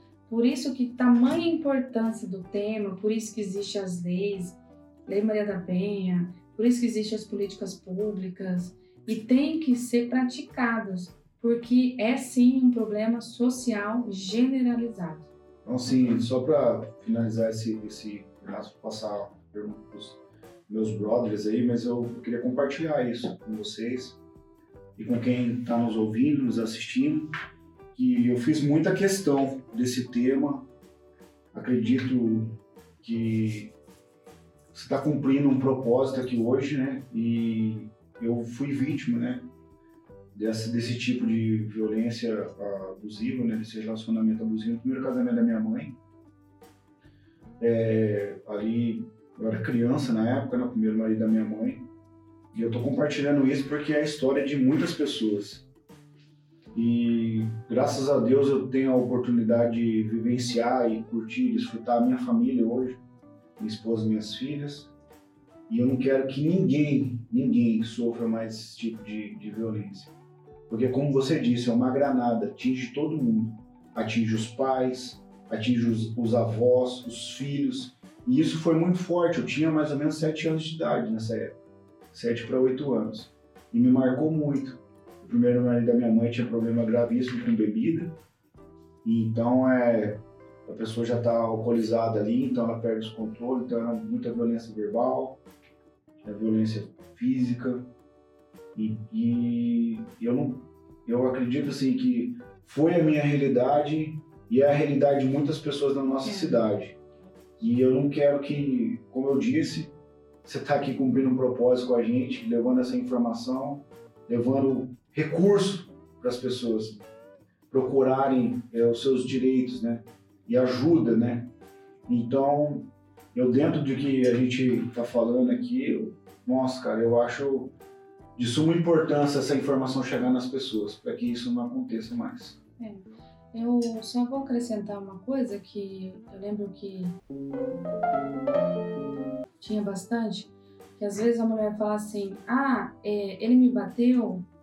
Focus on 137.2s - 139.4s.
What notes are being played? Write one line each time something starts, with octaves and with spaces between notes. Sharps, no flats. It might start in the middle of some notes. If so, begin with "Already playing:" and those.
C#3
C4 B4
C5
F3
D#5
A3
F5
C#3 E5
C4
D5
F3 D#5
A3
C#3
C4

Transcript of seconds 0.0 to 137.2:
Por isso que tamanha importância do tema, por isso que existem as leis, Lei Maria da Penha, por isso que existem as políticas públicas e tem que ser praticadas, porque é sim um problema social generalizado. Então, sim, só para finalizar esse, esse pedaço, passar pergunta para os meus brothers aí, mas eu queria compartilhar isso com vocês e com quem está nos ouvindo, nos assistindo, que eu fiz muita questão desse tema. Acredito que você está cumprindo um propósito aqui hoje, né? E eu fui vítima, né? Desse, tipo de violência abusiva, né? Desse relacionamento abusivo no primeiro casamento da minha mãe. É, ali, eu era criança na época, né? O primeiro marido da minha mãe. E eu estou compartilhando isso porque é a história de muitas pessoas. E graças a Deus eu tenho a oportunidade de vivenciar e curtir, desfrutar a minha família hoje, minha esposa minhas filhas. E eu não quero que ninguém, ninguém sofra mais esse tipo de, de violência. Porque, como você disse, é uma granada, atinge todo mundo. Atinge os pais, atinge os, os avós, os filhos. E isso foi muito forte. Eu tinha mais ou menos sete anos de idade nessa época. 7 para 8 anos. E me marcou muito. O primeiro marido da minha mãe tinha problema gravíssimo com bebida. E então é, a pessoa já está alcoolizada ali, então ela perde os controles, então era muita violência verbal, violência física. E, e, eu não, eu acredito assim que foi a minha realidade e é a realidade de muitas pessoas na nossa é. cidade. E eu não quero que, como eu disse, você está aqui cumprindo um propósito com a gente, levando essa informação, levando recurso para as pessoas procurarem é, os seus direitos, né? E ajuda, né? Então, eu dentro de que a gente está falando aqui, eu, nossa, cara, eu acho de suma importância essa informação chegar nas pessoas, para que isso não aconteça mais. É. Eu só vou acrescentar uma coisa que eu lembro que